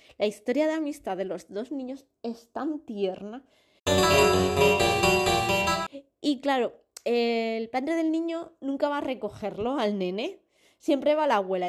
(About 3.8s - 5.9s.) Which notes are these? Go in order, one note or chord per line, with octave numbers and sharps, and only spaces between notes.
F#2 D4
F#4
E4
C#3 G3
F#4
F#2
C#3 G3
A#2 G4
G3 F#4
A#2 G4
G3
E4